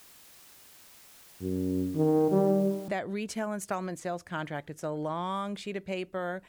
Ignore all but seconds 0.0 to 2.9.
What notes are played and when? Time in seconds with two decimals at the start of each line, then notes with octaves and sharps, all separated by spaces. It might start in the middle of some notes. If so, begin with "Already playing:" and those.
1.41 F#2
1.95 D#3
2.31 G3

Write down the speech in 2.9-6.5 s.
that retail installment sales contract, it's a long sheet of paper.